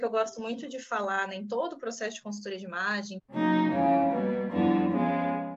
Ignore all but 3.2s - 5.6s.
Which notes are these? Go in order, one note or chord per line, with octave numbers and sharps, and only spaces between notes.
C#3 F#3 A#3 D#4
F2 C#3 E3 G#3
B2 G3 A#3
F2 D3 G3 B3 E4
C#3 F3 G#3 B3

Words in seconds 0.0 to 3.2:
eu gosto muito de falar né, em todo o processo de consultoria de imagem,